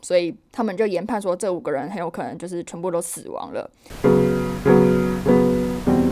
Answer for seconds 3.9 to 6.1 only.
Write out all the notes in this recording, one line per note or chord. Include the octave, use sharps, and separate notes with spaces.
C#3 F#3 B3
C#3 F#3 B3
C#3 F#3 B3
E2 B2 G3 C4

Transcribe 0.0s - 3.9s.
所以他们就研判说，这五个人很有可能就是全部都死亡了。